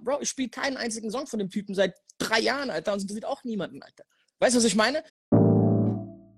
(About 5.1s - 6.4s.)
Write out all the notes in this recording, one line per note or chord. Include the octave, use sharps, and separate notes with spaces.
A1 A2 G3 A#3 D4